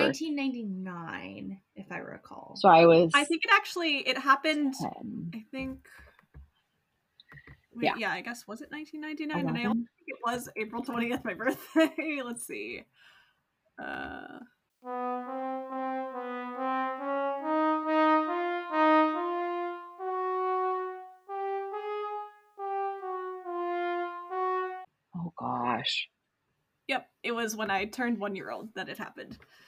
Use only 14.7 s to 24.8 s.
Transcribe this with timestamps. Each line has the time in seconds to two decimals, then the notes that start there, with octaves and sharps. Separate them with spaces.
14.85 B3
15.28 C4
15.70 C4
16.14 B3
16.57 C4
17.00 C#4
17.43 D#4
17.86 D#4
18.29 F4
18.72 D#4
19.15 F4
20.01 F#4
21.29 G4
21.73 G#4
22.59 G4
23.02 F#4
23.45 F4
24.31 F#4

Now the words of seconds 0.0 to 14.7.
1999 if i recall So I was, i think it actually it happened 10, i think wait, Yeah. yeah i guess was it 1999 and i also 11. think it was april 20th my birthday let's see uh